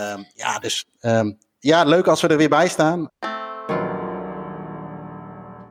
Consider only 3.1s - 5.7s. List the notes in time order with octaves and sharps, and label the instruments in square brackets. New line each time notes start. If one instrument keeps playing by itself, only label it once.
[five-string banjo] A3 C4
[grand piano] D#1 A#1 F#3 [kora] D#3 F4 B4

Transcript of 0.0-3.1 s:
ja, dus ja, leuk als we er weer bij staan.